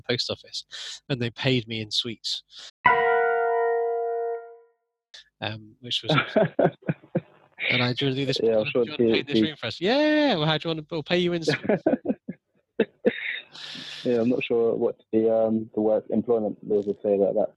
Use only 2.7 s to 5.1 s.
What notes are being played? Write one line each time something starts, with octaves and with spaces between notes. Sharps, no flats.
A#4 F5 F#5 B5